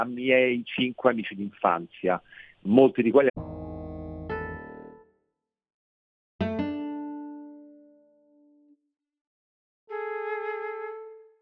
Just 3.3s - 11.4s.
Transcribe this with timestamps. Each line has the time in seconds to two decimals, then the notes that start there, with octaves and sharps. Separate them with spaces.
3.36 G#1 E2 G#2 D#3
4.29 D#1 A4 B4
6.41 A3
6.59 D4
9.90 G#4 A4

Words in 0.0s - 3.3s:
miei cinque amici d'infanzia, molti di quelli